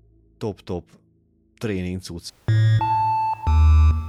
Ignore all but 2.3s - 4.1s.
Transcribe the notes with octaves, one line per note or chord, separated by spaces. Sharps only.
A2
A5
D#2